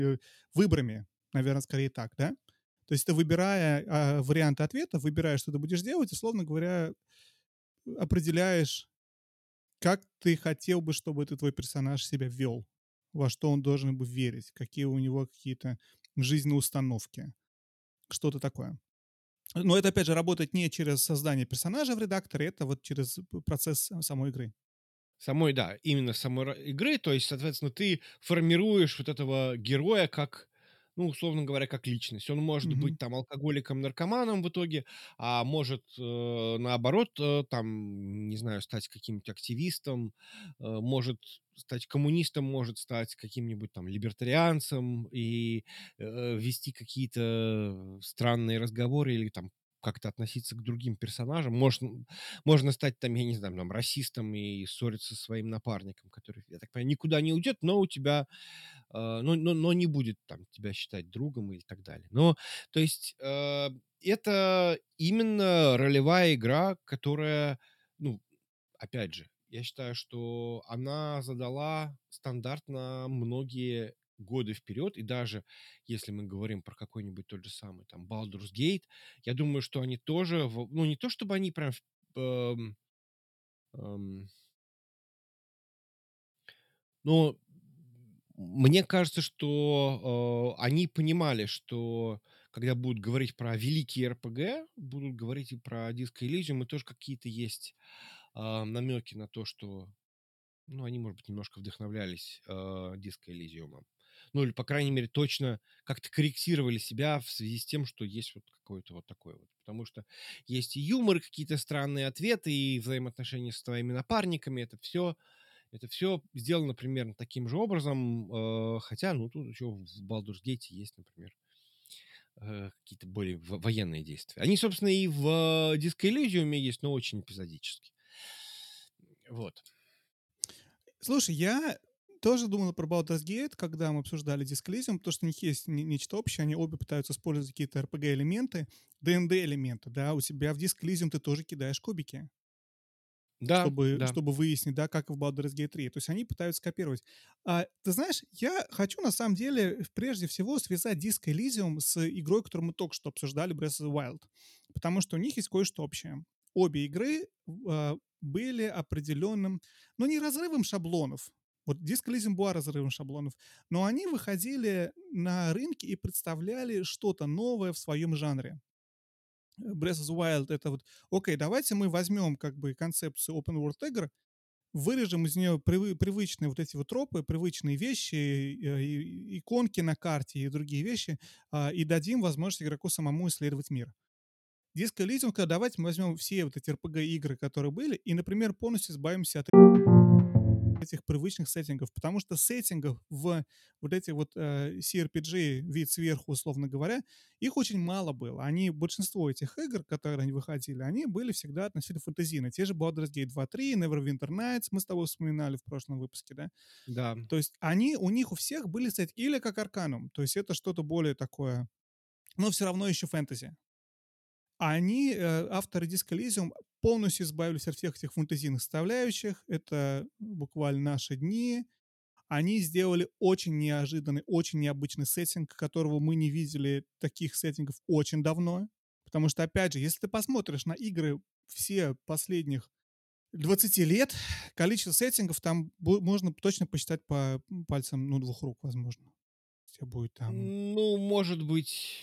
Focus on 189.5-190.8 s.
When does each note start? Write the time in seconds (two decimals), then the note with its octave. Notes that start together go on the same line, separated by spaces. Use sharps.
189.53 F#3 A#3 G4
189.86 G2 A#2 F3
190.35 F2 A2